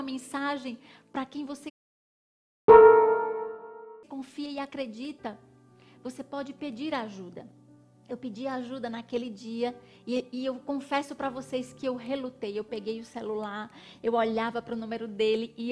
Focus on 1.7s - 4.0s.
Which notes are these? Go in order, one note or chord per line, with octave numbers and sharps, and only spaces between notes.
A4 A#4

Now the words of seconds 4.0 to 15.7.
confia e acredita. Você pode pedir ajuda. Eu pedi ajuda naquele dia e, e eu confesso para vocês que eu relutei. Eu peguei o celular, eu olhava para o número dele e